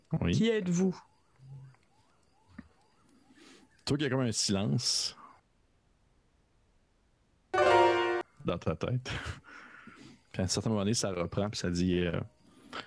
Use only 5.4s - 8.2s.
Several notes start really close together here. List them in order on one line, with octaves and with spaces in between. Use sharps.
F#4 D5 C5 F4 A#4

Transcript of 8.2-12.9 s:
dans ta tête. Puis à un certain moment donné, ça reprend, puis ça dit euh,